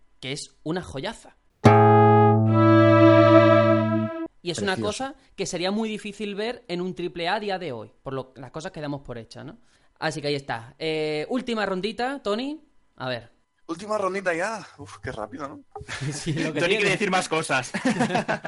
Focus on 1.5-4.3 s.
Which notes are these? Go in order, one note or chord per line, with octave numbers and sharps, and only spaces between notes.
A2 G#4
E4 D5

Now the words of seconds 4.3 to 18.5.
Y es una cosa que sería muy difícil ver en un triple A día de hoy, por lo, las cosas que damos por hechas, ¿no? Así que ahí está. Eh, última rondita, Tony. A ver. Última rondita ya. Uf, qué rápido, ¿no? Tony quiere decir más cosas.